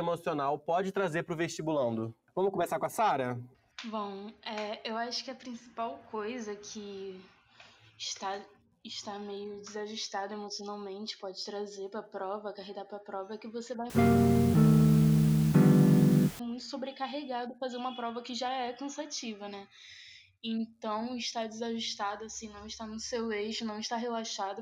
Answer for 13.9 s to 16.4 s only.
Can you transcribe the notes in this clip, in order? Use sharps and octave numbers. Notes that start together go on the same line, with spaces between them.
C2 F#2 A#3 G4 F5
D#2 D#3 A3
D3 D#3 F3 G3 B3